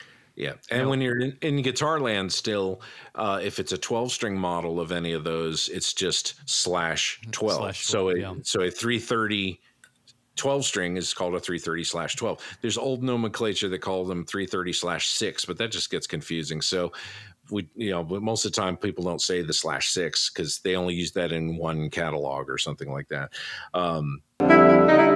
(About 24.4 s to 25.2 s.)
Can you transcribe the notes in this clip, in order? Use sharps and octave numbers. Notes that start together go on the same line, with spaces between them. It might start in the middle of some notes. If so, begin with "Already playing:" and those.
Already playing: F2 D3 G3
E4
E4
D3 G3 D#4
E4